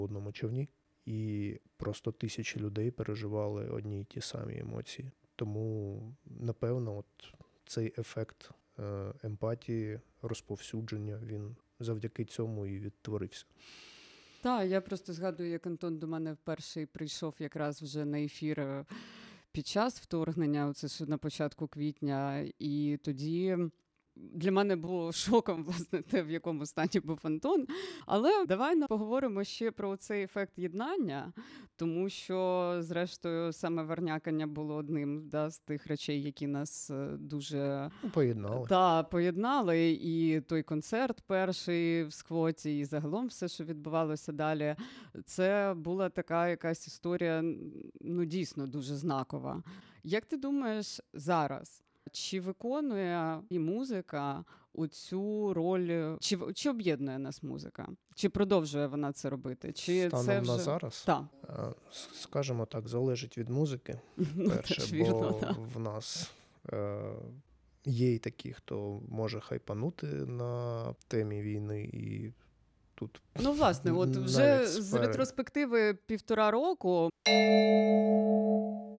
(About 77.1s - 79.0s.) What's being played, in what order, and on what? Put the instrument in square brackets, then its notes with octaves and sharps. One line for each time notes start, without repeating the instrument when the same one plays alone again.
[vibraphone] G#3 A4 D5 E5 F5